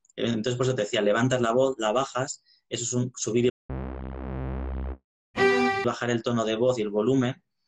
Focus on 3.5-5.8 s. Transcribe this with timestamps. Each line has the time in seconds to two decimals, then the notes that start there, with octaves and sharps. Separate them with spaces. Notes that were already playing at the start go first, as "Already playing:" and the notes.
3.69 C2
5.38 B3 G4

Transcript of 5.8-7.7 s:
bajar el tono de voz y el volumen,